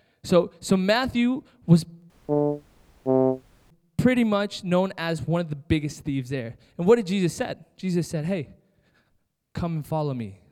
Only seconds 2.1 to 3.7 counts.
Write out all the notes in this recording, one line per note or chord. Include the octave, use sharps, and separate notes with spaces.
D3
C3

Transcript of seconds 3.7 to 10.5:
pretty much known as one of the biggest thieves there. And what did Jesus said? Jesus said, "Hey, come and follow me.